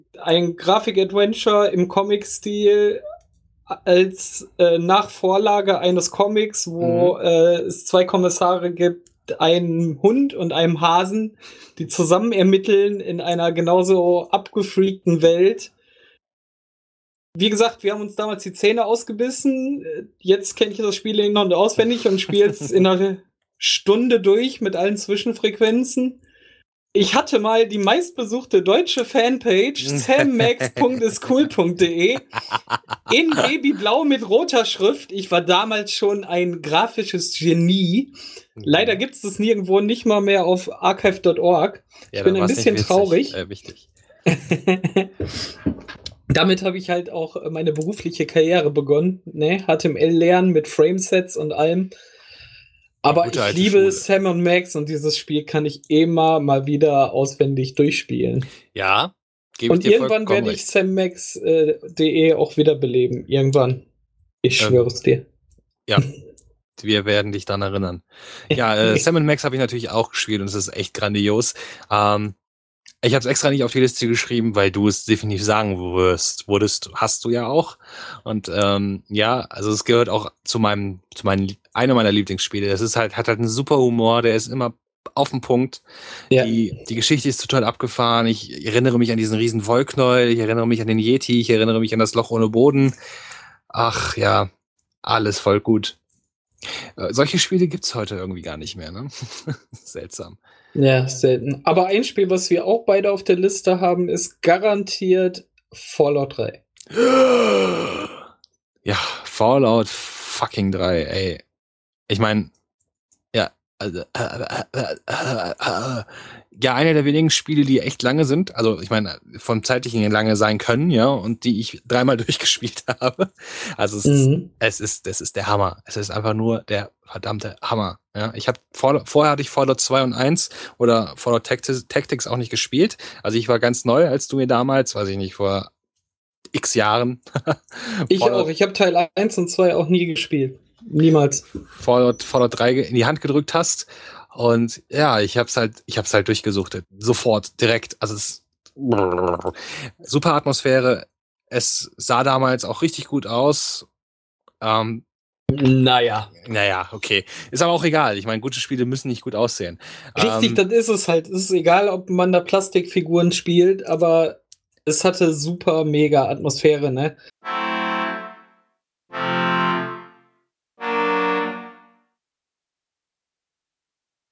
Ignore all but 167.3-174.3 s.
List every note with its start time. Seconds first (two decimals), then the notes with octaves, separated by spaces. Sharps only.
167.44 F#3 A3 C4 E4
169.12 C3 F3 A3 C4
170.79 F#3 A#3 D4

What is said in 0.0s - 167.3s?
Ein Grafik-Adventure im Comic-Stil, als äh, Nachvorlage eines Comics, wo mhm. äh, es zwei Kommissare gibt, einen Hund und einem Hasen, die zusammen ermitteln in einer genauso abgefreakten Welt. Wie gesagt, wir haben uns damals die Zähne ausgebissen. Jetzt kenne ich das Spiel in- und auswendig und spiele es in einer Stunde durch mit allen Zwischenfrequenzen. Ich hatte mal die meistbesuchte deutsche Fanpage sammax.iscool.de in Babyblau mit roter Schrift. Ich war damals schon ein grafisches Genie. Leider gibt es das nirgendwo nicht mal mehr auf archive.org. Ich ja, bin ein bisschen traurig. Äh, wichtig. Damit habe ich halt auch meine berufliche Karriere begonnen. Ne? HTML lernen mit Framesets und allem. Aber ich liebe Schule. Sam und Max und dieses Spiel kann ich immer mal wieder auswendig durchspielen. Ja. und irgendwann werde ich sammax.de äh, auch wiederbeleben. Irgendwann. Ich ähm, schwöre es dir. Ja. Wir werden dich dann erinnern. Ja, äh, Sam Max habe ich natürlich auch gespielt und es ist echt grandios. Ähm, ich habe es extra nicht auf die Liste geschrieben, weil du es definitiv sagen wirst. Wurdest, hast du ja auch. Und ähm, ja, also es gehört auch zu meinem, zu meinen, einer meiner Lieblingsspiele. Das ist halt, hat halt einen super Humor, der ist immer auf den Punkt. Ja. Die, die Geschichte ist total abgefahren. Ich erinnere mich an diesen riesen Wollknäuel, ich erinnere mich an den Yeti, ich erinnere mich an das Loch ohne Boden. Ach ja, alles voll gut. Äh, solche Spiele gibt es heute irgendwie gar nicht mehr, ne? Seltsam. Ja, selten. Aber ein Spiel, was wir auch beide auf der Liste haben, ist garantiert Fallout 3. Ja, Fallout fucking 3, ey. Ich meine, ja, also, äh, äh, äh, ja, einer der wenigen Spiele, die echt lange sind. Also, ich meine, vom zeitlichen lange sein können, ja, und die ich dreimal durchgespielt habe. Also, es, mhm. ist, es ist, das ist der Hammer. Es ist einfach nur der verdammte Hammer. Ja, ich habe vorher hatte ich Fallout 2 und 1 oder Fallout Tactics, Tactics auch nicht gespielt. Also ich war ganz neu, als du mir damals, weiß ich nicht, vor x Jahren. ich auch. Ich habe Teil 1 und 2 auch nie gespielt. Niemals. Fallout, Fallout 3 in die Hand gedrückt hast. Und ja, ich hab's halt, ich hab's halt durchgesuchtet. Sofort, direkt. Also es super Atmosphäre. Es sah damals auch richtig gut aus. Ähm, naja. Naja, okay. Ist aber auch egal. Ich meine, gute Spiele müssen nicht gut aussehen. Richtig, ähm, dann ist es halt. Es ist egal, ob man da Plastikfiguren spielt, aber es hatte super mega Atmosphäre, ne?